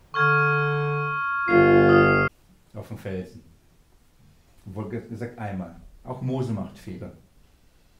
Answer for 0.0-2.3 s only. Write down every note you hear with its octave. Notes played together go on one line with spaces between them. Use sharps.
D3 C#6 F6 G#6
G1 F4 C7
D#6 F6